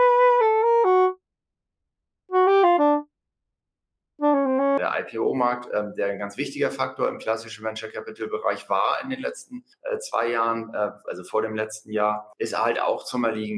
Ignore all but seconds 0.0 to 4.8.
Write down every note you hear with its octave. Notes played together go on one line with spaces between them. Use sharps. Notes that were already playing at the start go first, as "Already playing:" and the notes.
Already playing: B4
A4
A#4
F#4
F#4
G4
F4
D4
D4
C#4
C4
C#4